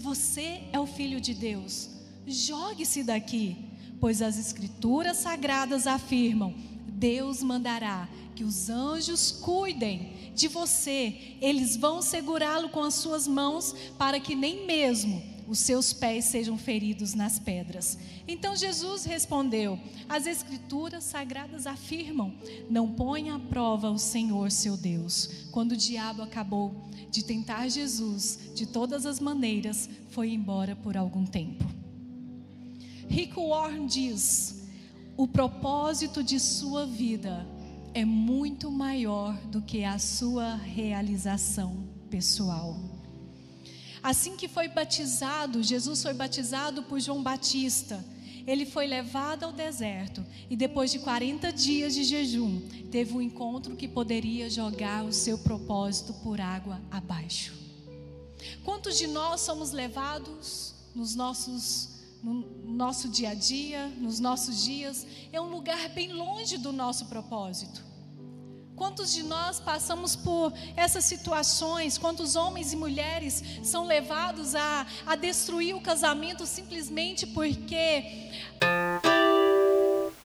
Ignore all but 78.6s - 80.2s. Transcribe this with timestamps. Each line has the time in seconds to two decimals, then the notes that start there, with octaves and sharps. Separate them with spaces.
78.62 F3
79.04 E4 G4 D5